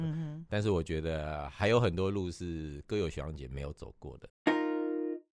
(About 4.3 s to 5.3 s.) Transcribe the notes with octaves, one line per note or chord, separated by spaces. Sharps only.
D#4 F4 A#4